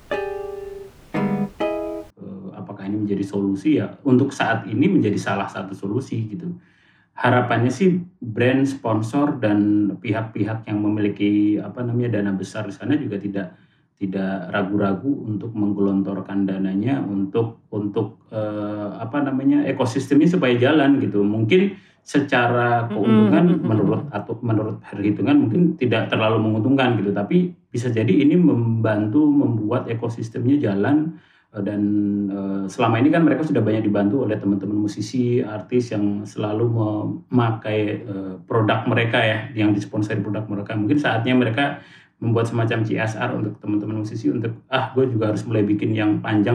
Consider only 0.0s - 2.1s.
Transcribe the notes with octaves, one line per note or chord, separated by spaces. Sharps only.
G4 G#4 D5
D3 G3 G#3 A#3 B3 D#4
E4 G#4 D#5